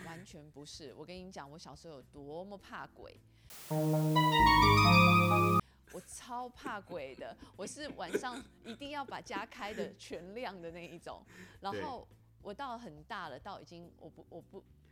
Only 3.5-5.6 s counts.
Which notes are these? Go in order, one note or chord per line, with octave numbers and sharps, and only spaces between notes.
D#3
D#3
D#3 B5
A#5
A1
C#6
G#2 D6
D#6
F3
D6
F3 D6
G#3